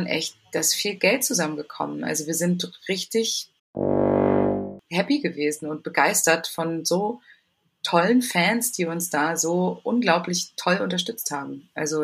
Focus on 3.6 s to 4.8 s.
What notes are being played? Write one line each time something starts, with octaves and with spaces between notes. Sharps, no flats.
G1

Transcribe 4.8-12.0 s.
happy gewesen und begeistert von so tollen Fans, die uns da so unglaublich toll unterstützt haben. Also